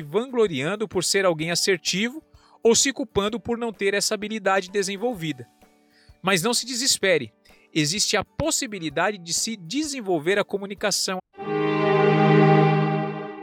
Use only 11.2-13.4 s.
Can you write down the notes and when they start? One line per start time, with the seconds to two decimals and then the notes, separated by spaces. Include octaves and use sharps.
11.41 D#3 G#3 G4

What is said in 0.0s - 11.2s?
vangloriando por ser alguém assertivo ou se culpando por não ter essa habilidade desenvolvida. Mas não se desespere, existe a possibilidade de se desenvolver a comunicação